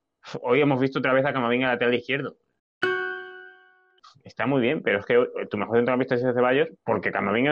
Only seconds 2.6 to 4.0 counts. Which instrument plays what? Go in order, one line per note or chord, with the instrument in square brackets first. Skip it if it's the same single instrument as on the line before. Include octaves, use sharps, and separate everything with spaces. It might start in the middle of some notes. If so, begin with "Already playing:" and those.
[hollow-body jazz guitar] F#4 [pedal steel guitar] F#6 G6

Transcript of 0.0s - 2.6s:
hoy hemos visto otra vez a Camavinga lateral izquierdo